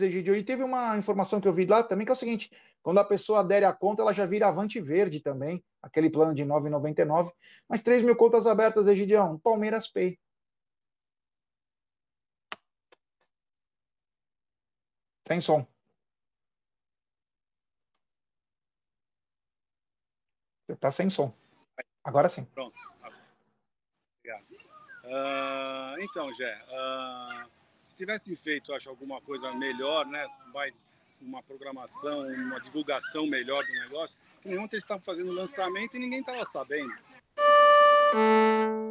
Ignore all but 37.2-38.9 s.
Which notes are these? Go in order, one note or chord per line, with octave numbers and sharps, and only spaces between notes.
D5
A3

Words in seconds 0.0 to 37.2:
Egidio, e teve uma informação que eu vi lá também, que é o seguinte, quando a pessoa adere à conta, ela já vira Avante Verde também, aquele plano de 9,99, mas 3 mil contas abertas, Egidião, Palmeiras Pay. Sem som. Você está sem som. Agora sim. Pronto. Obrigado. Uh, então, Gé, uh, tivessem feito, acho, alguma coisa melhor, né? Mais uma programação, uma divulgação melhor do negócio, que nem ontem eles estavam fazendo o lançamento e ninguém estava sabendo,